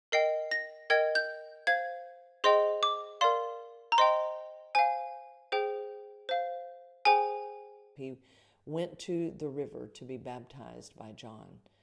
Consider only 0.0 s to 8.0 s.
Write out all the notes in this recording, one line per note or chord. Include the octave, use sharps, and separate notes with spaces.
A#4 D#5 G5 C7
A#6
A#4 D#5 G5 G#6
G6
C5 F5 G#6
G#4 C5 D#5 G5 C6
D6
A#4 D5 F5 C6
A#5
C5 D#5 G5 C6
C5 F5 G#5
G#4 C5 G5
C5 F5
G#4 C5 G5 G#5